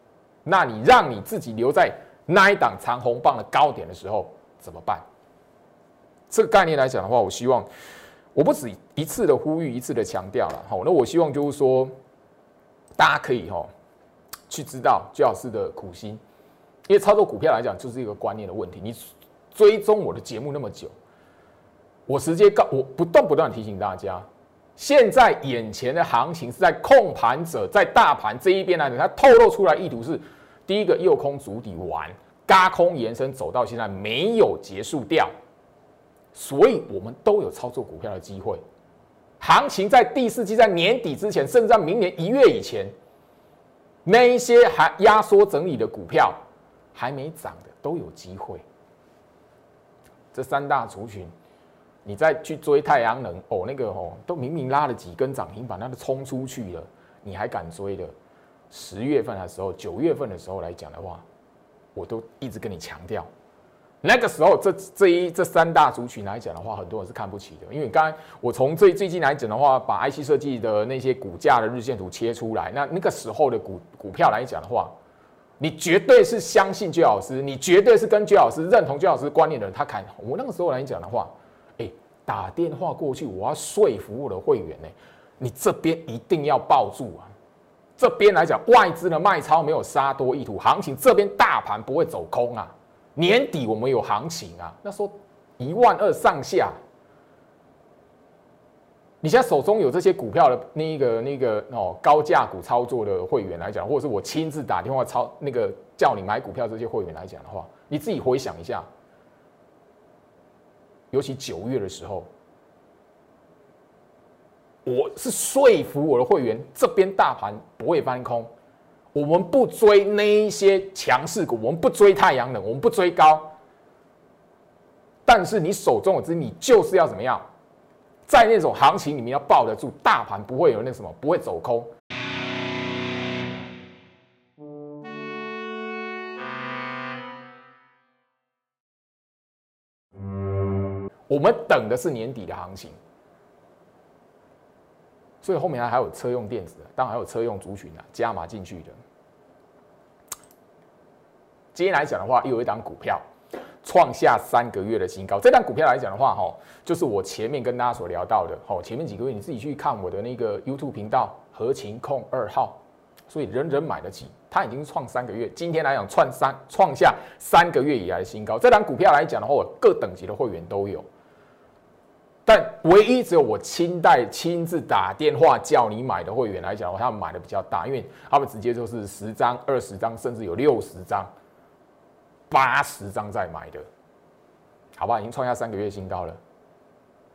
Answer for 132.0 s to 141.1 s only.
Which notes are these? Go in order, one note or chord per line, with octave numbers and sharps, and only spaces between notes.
F#2 B2
D3
A3 F#4
C3 B3
G2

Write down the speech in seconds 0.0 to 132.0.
那你让你自己留在那一档长红棒的高点的时候怎么办？这个概念来讲的话，我希望我不止一次的呼吁，一次的强调了。好，那我希望就是说。大家可以哈去知道居老师的苦心，因为操作股票来讲就是一个观念的问题。你追踪我的节目那么久，我直接告我不断不断提醒大家，现在眼前的行情是在控盘者在大盘这一边来讲，它透露出来意图是第一个右空主底完，嘎空延伸走到现在没有结束掉，所以我们都有操作股票的机会。行情在第四季在年底之前，甚至在明年一月以前，那一些还压缩整理的股票还没涨的都有机会。这三大族群，你再去追太阳能哦，那个哦，都明明拉了几根涨停板，那都冲出去了，你还敢追的？十月份的时候，九月份的时候来讲的话，我都一直跟你强调。那个时候，这这一这三大族群来讲的话，很多人是看不起的。因为刚才我从最最近来讲的话，把 IC 设计的那些股价的日线图切出来，那那个时候的股股票来讲的话，你绝对是相信居老师，你绝对是跟居老师认同居老师观念的人。他看我那个时候来讲的话，打电话过去，我要说服我的会员呢，你这边一定要抱住啊！这边来讲，外资的卖超没有杀多意图，行情这边大盘不会走空啊。年底我们有行情啊，那说一万二上下，你现在手中有这些股票的那一个那个哦高价股操作的会员来讲，或者是我亲自打电话操那个叫你买股票这些会员来讲的话，你自己回想一下，尤其九月的时候，我是说服我的会员这边大盘不会翻空。我们不追那一些强势股，我们不追太阳能，我们不追高。但是你手中有资你就是要怎么样，在那种行情里面要抱得住，大盘不会有那什么，不会走空。